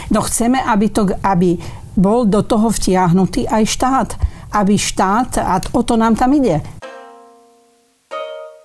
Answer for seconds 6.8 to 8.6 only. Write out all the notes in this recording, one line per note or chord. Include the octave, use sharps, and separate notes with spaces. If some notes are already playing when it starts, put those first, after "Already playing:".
A#3 C4
A#4 C#5 D#5